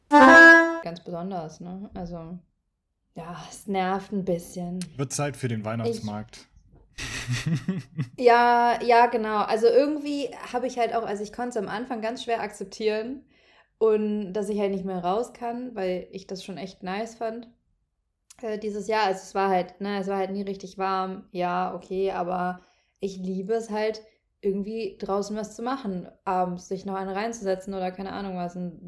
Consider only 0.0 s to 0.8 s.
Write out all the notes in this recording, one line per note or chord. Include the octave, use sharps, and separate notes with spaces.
D4
C4
E4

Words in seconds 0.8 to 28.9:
ganz besonders, ne? Also, ja, es nervt ein bisschen. wird Zeit für den Weihnachtsmarkt. Ja, ja, genau. Also irgendwie habe ich halt auch, also ich konnte es am Anfang ganz schwer akzeptieren und dass ich halt nicht mehr raus kann, weil ich das schon echt nice fand. Äh, dieses Jahr, also es war halt, ne, es war halt nie richtig warm. Ja, okay, aber ich liebe es halt irgendwie draußen was zu machen, abends sich noch eine reinzusetzen oder keine Ahnung was und